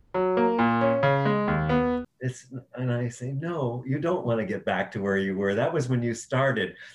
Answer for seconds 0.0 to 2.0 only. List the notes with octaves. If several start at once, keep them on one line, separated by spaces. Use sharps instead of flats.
F#3
A#3
A#2
C#4
C#3
G#3
D#2
B3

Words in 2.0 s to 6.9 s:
it's and i say no you don't want to get back to where you were that was when you started